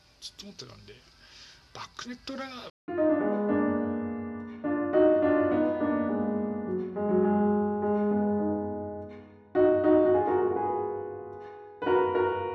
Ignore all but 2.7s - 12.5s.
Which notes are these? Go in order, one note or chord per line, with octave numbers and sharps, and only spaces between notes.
F4
D#4
D4
G#3 B3
A#3 D4
D4 F4
D#4 F#4
D4 F4
B3 D#4
A#3 D4
G#3 B3
F#3
G#3
F#3
G#3
G#3
G#3 B3
B3 D#4
D#4 F#4
D#4 F#4
F#4
F4 G#4
F#4 A#4
F#4 A#4
G#4 B4
B4
F#4 A#4
F#4 A#4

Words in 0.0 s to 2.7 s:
ずっと思ってたんでバックネット裏